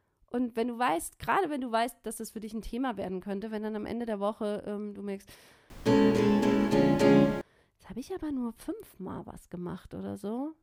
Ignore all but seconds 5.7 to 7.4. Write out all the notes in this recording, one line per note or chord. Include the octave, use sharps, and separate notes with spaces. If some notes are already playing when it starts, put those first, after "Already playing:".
B2 G#3 C#4 E4 A4
B2 G#3 C#4 E4 A4
B2 G#3 C#4 E4 A4
D3 F3 G#3 C#4
D3 F3 G#3 C#4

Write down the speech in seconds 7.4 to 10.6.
Jetzt habe ich aber nur fünfmal was gemacht oder so.